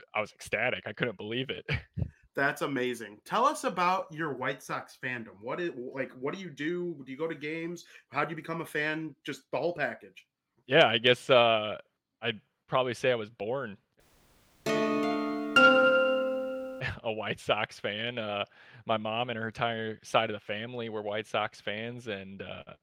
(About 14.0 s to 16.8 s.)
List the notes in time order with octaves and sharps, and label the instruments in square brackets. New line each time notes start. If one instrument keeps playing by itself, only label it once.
[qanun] A3 D4 D#5
F5
[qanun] C4 [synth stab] F6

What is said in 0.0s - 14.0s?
I was ecstatic. I couldn't believe it. That's amazing. Tell us about your White Sox fandom. What is like? What do you do? Do you go to games? How do you become a fan? Just the whole package. Yeah, I guess uh, I'd probably say I was born